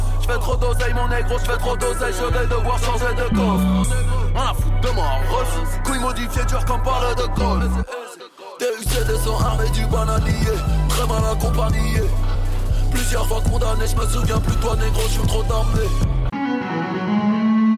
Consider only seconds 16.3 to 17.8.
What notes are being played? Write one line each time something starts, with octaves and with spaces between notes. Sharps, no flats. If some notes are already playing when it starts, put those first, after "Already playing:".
C#4
B3
F#3
E3
F#3
F#3
G#3
G#3
A3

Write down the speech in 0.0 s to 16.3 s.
J'fais trop d'oseille mon négro, j'fais trop d'oseille, je vais devoir changer de coffre. Rien à foutre de moi, rose, couille modifiée, dur comme parle de col. DUC 201 et du bananier, très mal accompagné. Plusieurs fois condamné, je me souviens plus toi négro, je suis trop damné.